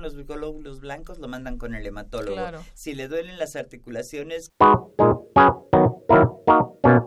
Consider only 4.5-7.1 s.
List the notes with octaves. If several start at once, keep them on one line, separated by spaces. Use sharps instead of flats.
G#3 D#4 F#4 B4
A#2 G#3 D#4 G#4
F#3 C#4 G#4 B4
D#3 F#3 B3
D#3 F#3 A#3 E4 A#4
A#3 D#4 F#4 A#4
B2 A#3 C#4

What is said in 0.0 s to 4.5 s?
los glóbulos blancos lo mandan con el hematólogo. Si le duelen las articulaciones